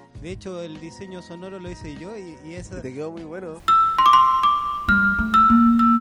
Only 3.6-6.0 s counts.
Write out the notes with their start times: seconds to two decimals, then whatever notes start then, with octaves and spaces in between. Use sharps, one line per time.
3.68 E6
3.98 C6
4.06 D6
4.13 C6
4.43 D6
4.88 G3 F6
5.19 A3
5.34 E6
5.50 A#3
5.79 E6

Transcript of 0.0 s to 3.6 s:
De hecho, el diseño sonoro lo hice yo y, y esa... Te quedó muy bueno.